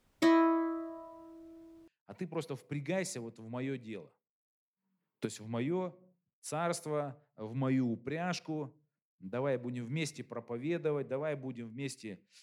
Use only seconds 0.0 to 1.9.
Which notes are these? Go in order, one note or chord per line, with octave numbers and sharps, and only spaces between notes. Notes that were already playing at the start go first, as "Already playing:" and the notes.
E4 D#5 C#6